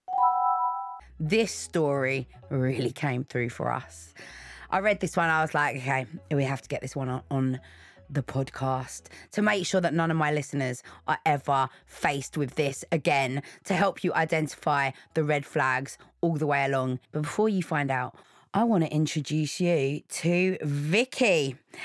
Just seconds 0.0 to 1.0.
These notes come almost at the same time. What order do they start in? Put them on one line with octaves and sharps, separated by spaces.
F#5 G5 B5 E6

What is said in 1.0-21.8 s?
this story really came through for us. I read this one, I was like, okay, we have to get this one on. on the podcast to make sure that none of my listeners are ever faced with this again to help you identify the red flags all the way along. But before you find out, I want to introduce you to Vicky.